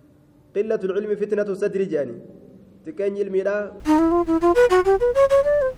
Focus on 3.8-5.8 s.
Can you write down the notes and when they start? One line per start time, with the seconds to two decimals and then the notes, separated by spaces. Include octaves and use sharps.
3.86 D#4
3.99 E4
4.11 F4
4.27 E4
4.41 F4
4.55 B4
4.70 F#4
4.85 G4
5.00 B4
5.15 C#5
5.30 C#5
5.44 D5
5.62 C5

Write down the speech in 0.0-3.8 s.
qillatu ilmi fitnatu sadri jedhanii xiqqeenyi ilmiidhaa